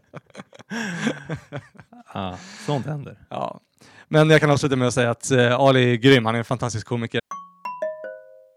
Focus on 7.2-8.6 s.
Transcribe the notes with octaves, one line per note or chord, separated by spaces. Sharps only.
C#6
B5
D#5
C5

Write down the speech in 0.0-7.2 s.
Ah, sånt händer. Ja. Men jag kan avsluta med att säga att eh, Ali är grym, han är en fantastisk komiker.